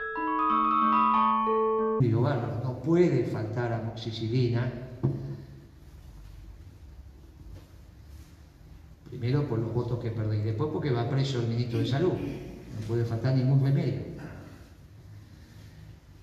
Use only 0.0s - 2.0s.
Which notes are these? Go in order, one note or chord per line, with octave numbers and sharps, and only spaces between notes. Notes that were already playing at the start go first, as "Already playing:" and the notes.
Already playing: A4 E6 G#6
D#4 B5
C#6
D#6
A3 C#6 E6
D#6
C#6 E6
A3 C#6
B5 D#6
A3 A5 C#6
A4
A3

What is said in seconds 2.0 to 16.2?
un lío bárbaro. No puede faltar amoxicilina. Primero por los votos que perdéis, después porque va preso el ministro de Salud. No puede faltar ningún remedio.